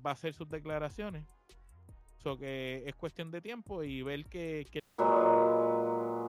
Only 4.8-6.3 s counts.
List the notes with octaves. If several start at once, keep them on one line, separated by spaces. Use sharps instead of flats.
A#2 F#3 G#3 B4